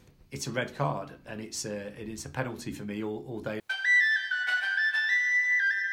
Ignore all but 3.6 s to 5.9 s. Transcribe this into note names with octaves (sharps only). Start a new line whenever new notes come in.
G6
B6
A6
G6
F#6
F#6
G6
A6
A6
B6
G6
A6